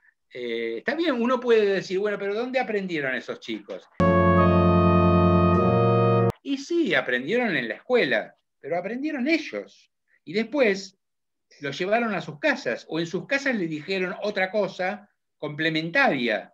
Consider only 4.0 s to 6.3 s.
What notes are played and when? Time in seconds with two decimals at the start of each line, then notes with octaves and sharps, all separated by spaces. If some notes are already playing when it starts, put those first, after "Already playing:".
Already playing: F#2 F3 A3 C#5
4.37 D#5
5.56 A#2 F#3 A#3 D#5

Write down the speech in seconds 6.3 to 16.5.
Y sí, aprendieron en la escuela, pero aprendieron ellos. Y después los llevaron a sus casas, o en sus casas le dijeron otra cosa complementaria.